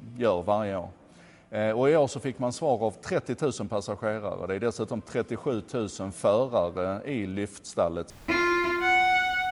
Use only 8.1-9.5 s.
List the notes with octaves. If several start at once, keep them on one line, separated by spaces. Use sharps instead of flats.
F4
F#5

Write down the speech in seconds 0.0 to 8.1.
gör varje år. Eh, och i år så fick man svar av 30 000 passagerare. Det är dessutom 37 000 förare i lyftstallet